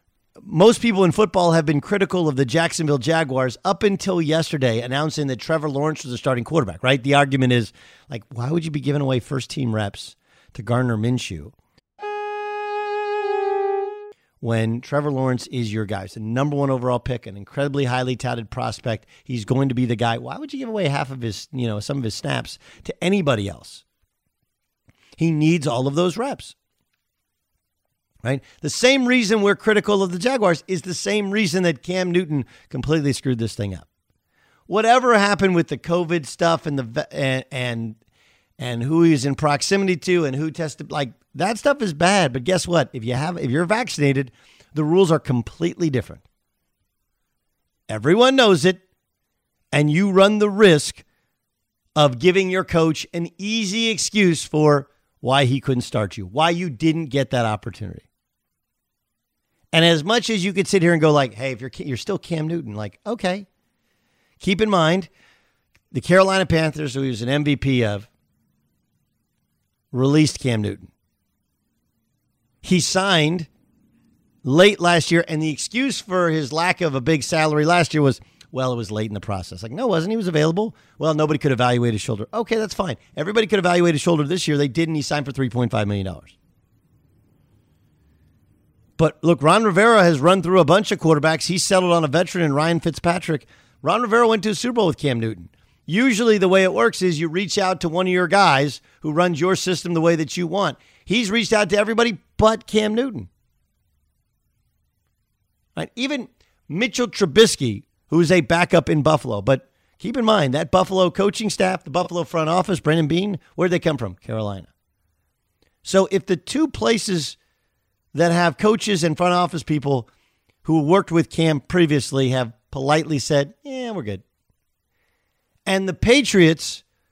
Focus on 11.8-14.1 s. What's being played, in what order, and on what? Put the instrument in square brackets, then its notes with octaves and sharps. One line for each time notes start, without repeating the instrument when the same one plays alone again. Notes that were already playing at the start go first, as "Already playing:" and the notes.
[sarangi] G#4
[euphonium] G4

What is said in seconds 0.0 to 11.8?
most people in football have been critical of the Jacksonville Jaguars up until yesterday announcing that Trevor Lawrence was a starting quarterback, right? The argument is like, why would you be giving away first team reps to Gardner Minshew